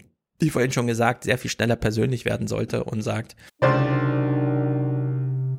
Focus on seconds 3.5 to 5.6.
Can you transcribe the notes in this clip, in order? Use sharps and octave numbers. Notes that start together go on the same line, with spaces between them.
C#2 C3 D#3 F#3 D4 C5 D5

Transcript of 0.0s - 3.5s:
wie vorhin schon gesagt, sehr viel schneller persönlich werden sollte und sagt,